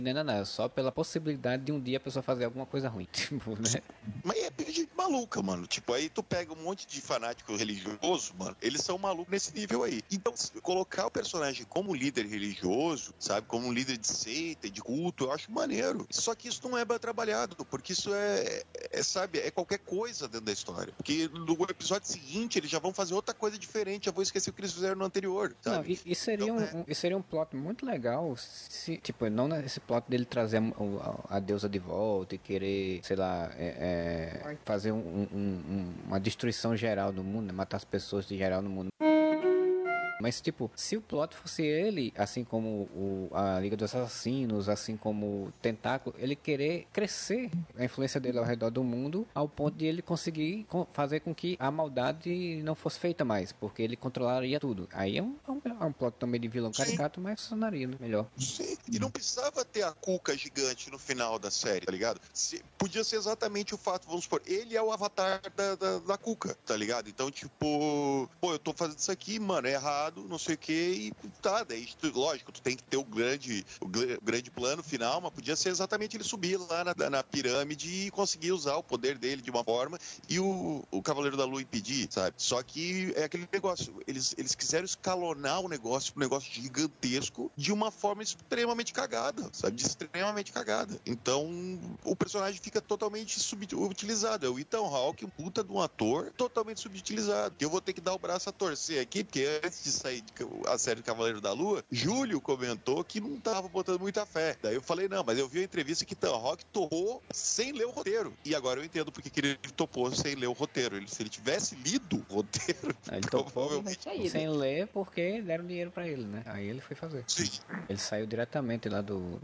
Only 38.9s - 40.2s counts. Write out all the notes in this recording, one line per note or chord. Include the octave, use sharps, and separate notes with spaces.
D#4
F#4
F5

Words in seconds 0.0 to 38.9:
não, não, não. Só pela possibilidade de um dia a pessoa fazer alguma coisa ruim. Tipo, né? Mas é gente maluca, mano. Tipo, aí tu pega um monte de fanático religioso, mano. Eles são malucos nesse nível aí. Então, colocar o personagem como líder religioso, sabe? Como um líder de seita, de culto, eu acho maneiro. Só que isso não é bem trabalhado, porque isso é, é, sabe, é qualquer coisa dentro da história. Porque no episódio seguinte eles já vão fazer outra coisa diferente, já vou esquecer o que eles fizeram no anterior, Não, sabe? e, e seria Então, um, é. e seria um plot muito legal se, tipo, não esse plot dele trazer a- a deusa de volta e querer, sei lá, é, é, fazer um- um- um- uma destruição geral no mundo, né, matar as pessoas de geral no mundo.